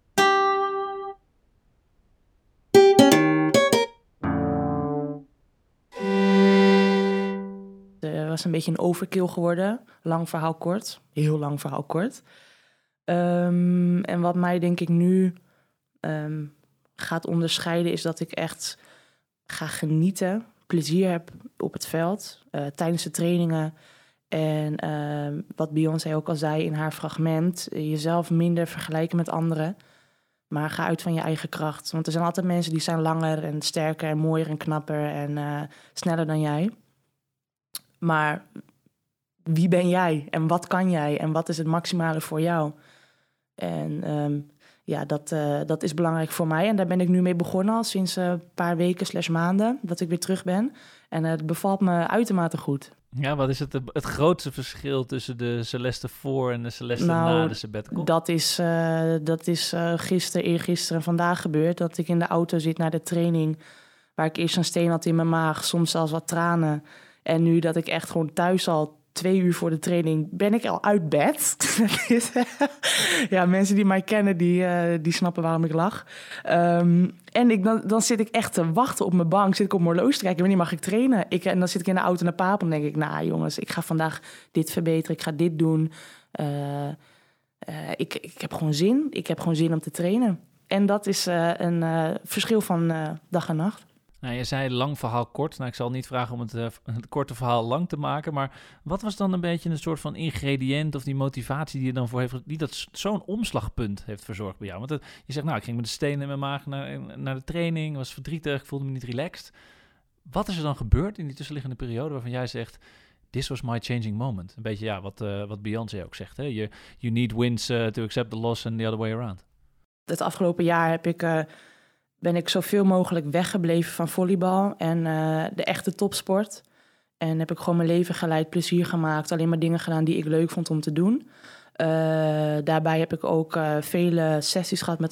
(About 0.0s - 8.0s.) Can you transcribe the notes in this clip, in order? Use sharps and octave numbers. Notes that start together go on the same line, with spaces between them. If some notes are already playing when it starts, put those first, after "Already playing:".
G4
G4
C#4
D#3
C#5
A#4
F2 A2 D3 C#4
G3 G4 B4